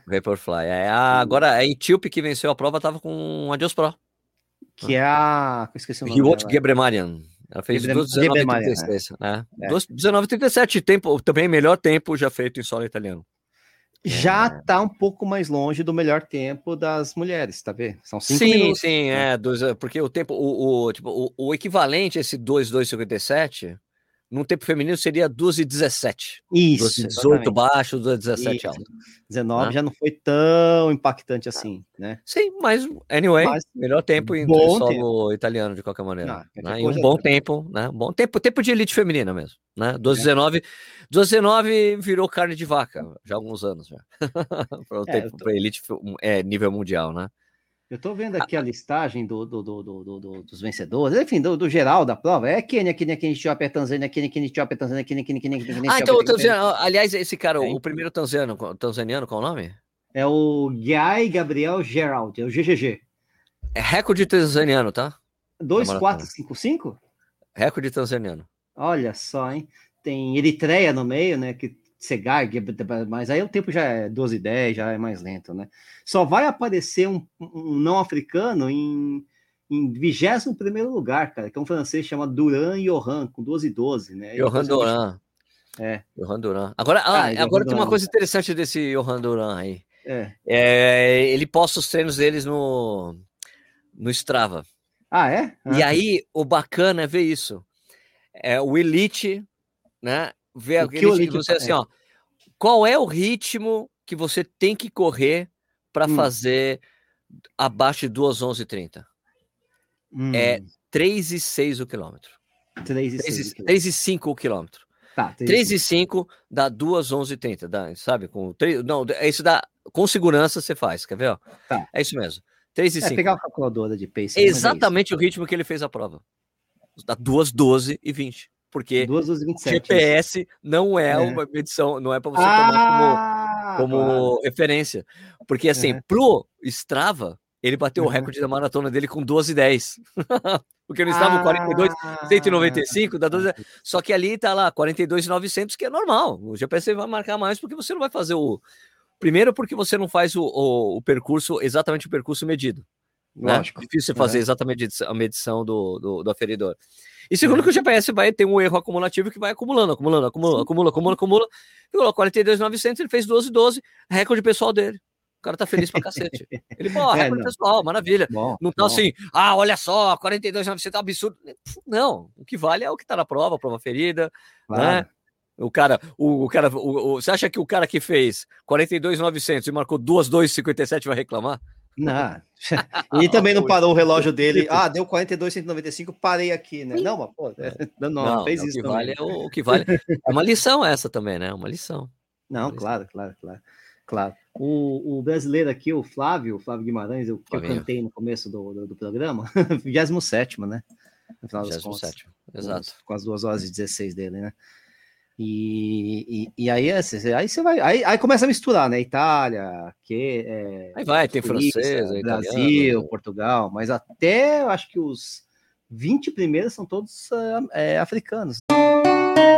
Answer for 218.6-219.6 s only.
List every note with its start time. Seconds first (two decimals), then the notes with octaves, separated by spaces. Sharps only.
218.70 D4
219.04 F#4
219.36 D#4